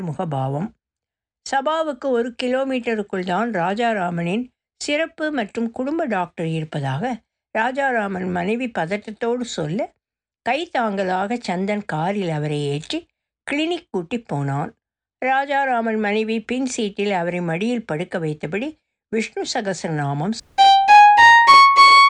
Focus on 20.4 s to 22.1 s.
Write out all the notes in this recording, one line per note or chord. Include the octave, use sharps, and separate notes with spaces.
G5
G#5
A#5
C#6
C#6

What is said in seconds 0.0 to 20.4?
முகபாவம். சபாவுக்கு ஒரு கிலோமீட்டருக்குள் தான் ராஜாராமனின் சிறப்பு மற்றும் குடும்ப டாக்டர் இருப்பதாக ராஜாராமன் மனைவி பதட்டத்தோடு சொல்ல கைத்தாங்கலாக சந்தன் காரில் அவரை ஏற்றி கிளினிக் கூட்டி போனான். ராஜாராமன் மனைவி பின் சீட்டில் அவரை மடியில் படுக்க வைத்தபடி விஷ்ணு சகசரநாமம்